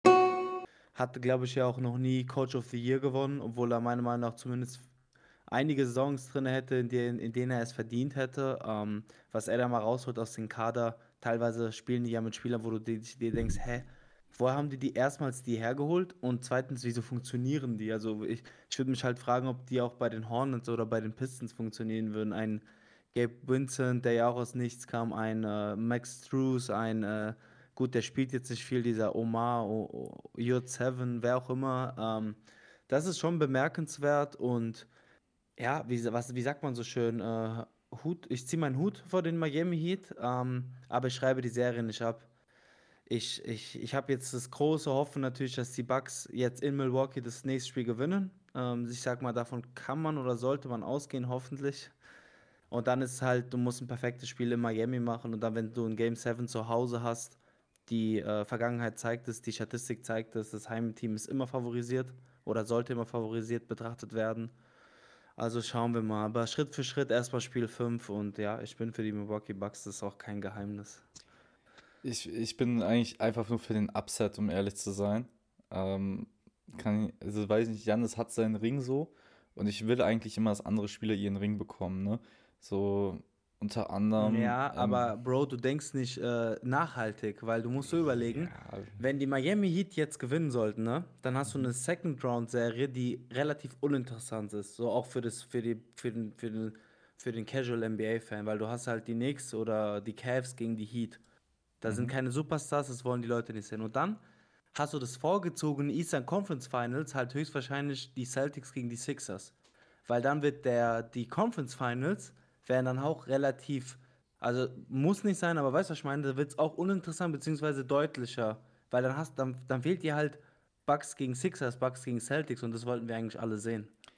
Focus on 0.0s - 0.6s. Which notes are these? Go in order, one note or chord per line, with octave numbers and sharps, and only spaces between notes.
F#4